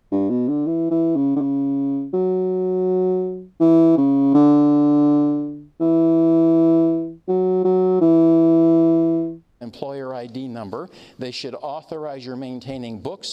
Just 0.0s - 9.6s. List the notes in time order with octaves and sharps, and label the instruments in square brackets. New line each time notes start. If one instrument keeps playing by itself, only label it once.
[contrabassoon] G2
B2
D3
E3
E3
C#3
D3
C#3
F#3
E3
C#3
D3
E3
F#3
F#3
E3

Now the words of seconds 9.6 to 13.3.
employer ID number. They should authorize your maintaining books